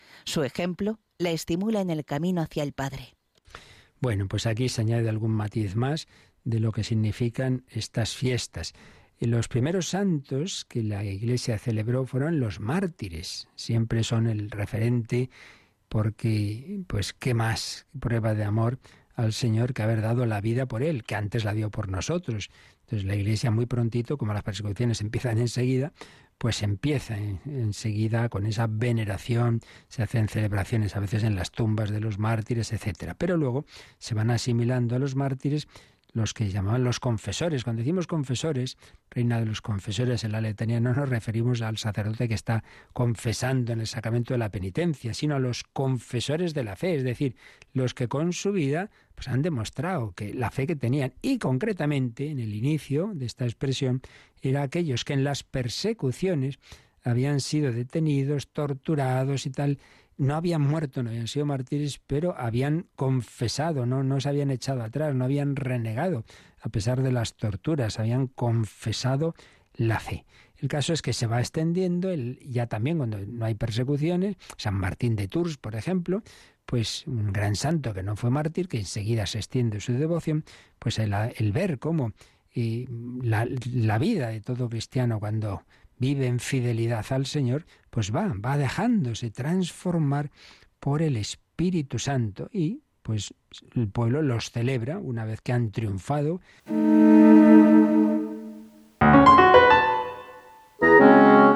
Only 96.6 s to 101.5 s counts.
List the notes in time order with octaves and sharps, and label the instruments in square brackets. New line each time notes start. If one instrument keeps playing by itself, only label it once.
[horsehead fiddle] A3 D#4
[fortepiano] D2
C#4
C6
F#4
B4
A5
[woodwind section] E2 E3 G#4 B4 A#5
C#3 F#3 G#3 C4 C#4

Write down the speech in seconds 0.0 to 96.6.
Su ejemplo la estimula en el camino hacia el Padre. Bueno, pues aquí se añade algún matiz más de lo que significan estas fiestas. Los primeros santos que la Iglesia celebró fueron los mártires. Siempre son el referente porque, pues, ¿qué más prueba de amor al Señor que haber dado la vida por Él, que antes la dio por nosotros? Entonces la Iglesia muy prontito, como las persecuciones empiezan enseguida, pues empieza enseguida con esa veneración, se hacen celebraciones a veces en las tumbas de los mártires, etcétera. Pero luego se van asimilando a los mártires los que llamaban los confesores. Cuando decimos confesores, reina de los confesores en la letanía, no nos referimos al sacerdote que está confesando en el sacramento de la penitencia, sino a los confesores de la fe, es decir, los que con su vida pues han demostrado que la fe que tenían y concretamente en el inicio de esta expresión era aquellos que en las persecuciones habían sido detenidos, torturados y tal, no habían muerto, no habían sido mártires, pero habían confesado, ¿no? no se habían echado atrás, no habían renegado, a pesar de las torturas, habían confesado la fe. El caso es que se va extendiendo, el, ya también cuando no hay persecuciones, San Martín de Tours, por ejemplo, pues un gran santo que no fue mártir, que enseguida se extiende su devoción, pues el, ver cómo y la, la vida de todo cristiano cuando vive en fidelidad al Señor, pues va, va dejándose transformar por el Espíritu Santo y pues el pueblo los celebra una vez que han triunfado,